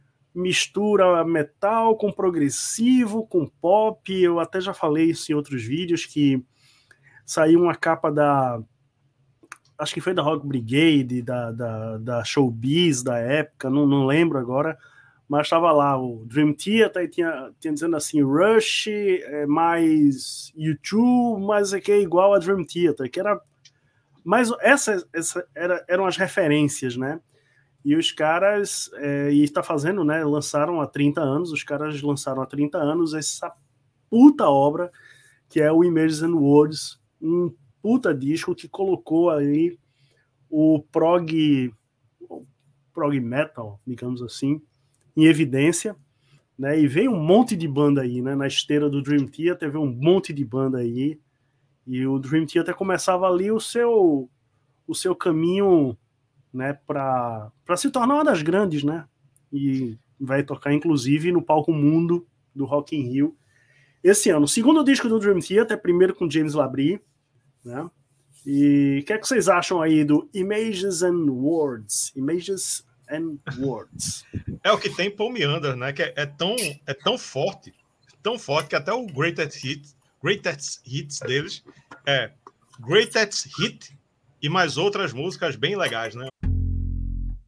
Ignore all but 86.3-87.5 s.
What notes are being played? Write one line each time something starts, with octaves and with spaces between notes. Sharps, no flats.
F1